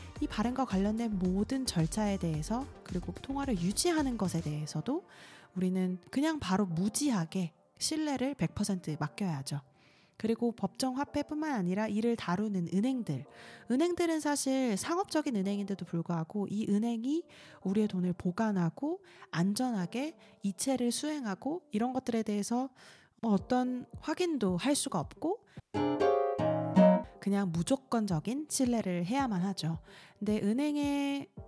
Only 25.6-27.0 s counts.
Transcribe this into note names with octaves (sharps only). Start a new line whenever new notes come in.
C3 D4 E4 G#4
G4 G#4 C5 C#5 F5 F#5
A#2 E3 C#4 D#4
F#3 A#3 E4 D#5 A5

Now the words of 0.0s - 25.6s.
이 발행과 관련된 모든 절차에 대해서 그리고 통화를 유지하는 것에 대해서도 우리는 그냥 바로 무지하게 신뢰를 100% 맡겨야죠. 그리고 법정 화폐뿐만 아니라 이를 다루는 은행들. 은행들은 사실 상업적인 은행인데도 불구하고 이 은행이 우리의 돈을 보관하고 안전하게 이체를 수행하고 이런 것들에 대해서 어떤 확인도 할 수가 없고